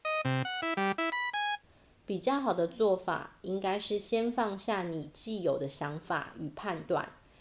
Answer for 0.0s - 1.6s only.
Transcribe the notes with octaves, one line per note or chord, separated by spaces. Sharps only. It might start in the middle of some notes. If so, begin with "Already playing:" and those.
D#5
C3
F#5
E4
G3
E4
B5
G#5